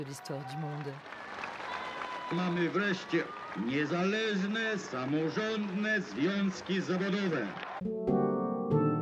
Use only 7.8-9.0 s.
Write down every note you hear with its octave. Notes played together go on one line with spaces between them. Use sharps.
F#3 A3
D3 G3 A#3 C4 F#4 G4
A#2 D3 D#3 A4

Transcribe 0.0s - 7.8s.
de l'histoire du monde. Mamy wreszcie niezależne, samorządne związki zawodowe.